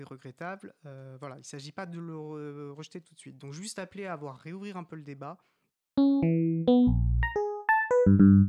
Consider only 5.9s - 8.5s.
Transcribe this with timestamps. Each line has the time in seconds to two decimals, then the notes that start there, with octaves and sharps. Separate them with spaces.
5.98 C#4
6.23 E3
6.68 B3
6.87 A#1
7.23 A#5
7.36 G#4
7.69 A5
7.91 B4
8.06 G2
8.20 G2